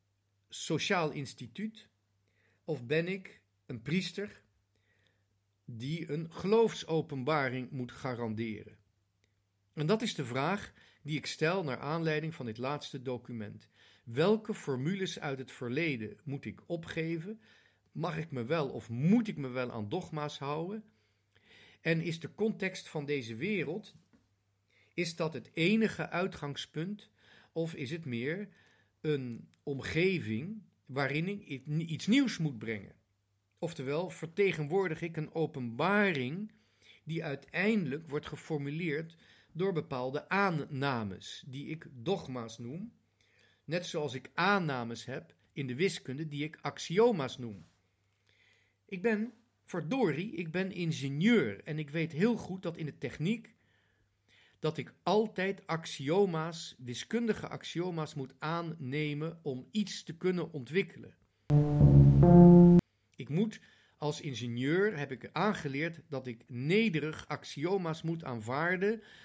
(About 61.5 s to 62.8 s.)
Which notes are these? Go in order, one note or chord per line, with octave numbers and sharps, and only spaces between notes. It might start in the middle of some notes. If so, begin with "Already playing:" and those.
Already playing: D3
C#2
F3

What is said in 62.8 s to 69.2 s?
Ik moet als ingenieur heb ik aangeleerd dat ik nederig axioma's moet aanvaarden